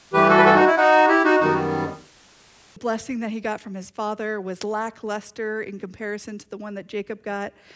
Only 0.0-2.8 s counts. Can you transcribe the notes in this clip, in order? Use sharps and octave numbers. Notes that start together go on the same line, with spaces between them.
G2 E3 A3 G4 B4
F#4 A4
B4
F#4 A4
D#4 F#4
E4
D#4 F#4
E4 G4
D#4 F#4
F#2 D#3 G3 B3 D#4 F#4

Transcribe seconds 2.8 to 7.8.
blessing that he got from his father was lackluster in comparison to the one that Jacob got,